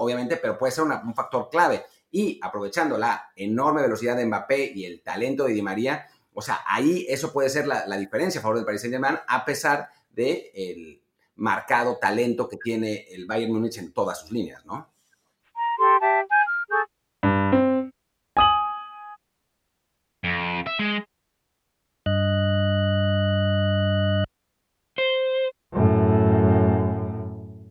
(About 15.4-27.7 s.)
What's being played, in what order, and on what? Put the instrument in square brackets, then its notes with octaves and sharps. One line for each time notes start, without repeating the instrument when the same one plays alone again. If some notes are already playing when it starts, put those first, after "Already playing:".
[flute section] A#5
G4 A4 C6
G4 E5 A5
G#5 G6
F6
G#4 A4 C#6 G6
[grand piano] G2
C4
G#5 D#6 F#7
[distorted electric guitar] F2
E5
G#3
[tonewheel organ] G2 D#5 F#6
[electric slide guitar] C5
[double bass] F#2 A2